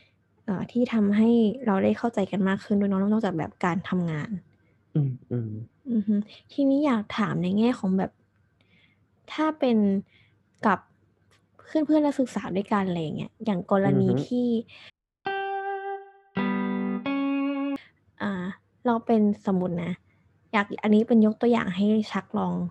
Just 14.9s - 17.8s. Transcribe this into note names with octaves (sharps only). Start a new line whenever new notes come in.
G4
G3 B3
C#4